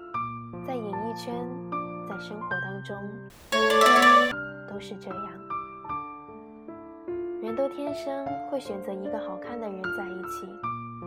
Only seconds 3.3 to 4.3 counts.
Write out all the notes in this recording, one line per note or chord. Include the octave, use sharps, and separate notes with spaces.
A3 C#5
D5
E5
B3 D5
C#5
D5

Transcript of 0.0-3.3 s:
在演艺圈，在生活当中